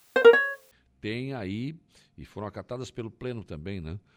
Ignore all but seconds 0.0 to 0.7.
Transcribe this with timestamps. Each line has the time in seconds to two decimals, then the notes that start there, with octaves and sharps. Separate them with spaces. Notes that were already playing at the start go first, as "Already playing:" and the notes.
0.16 C5
0.25 A#4
0.33 C#5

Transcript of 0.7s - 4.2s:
tem aí, e foram acatadas pelo Pleno também, né?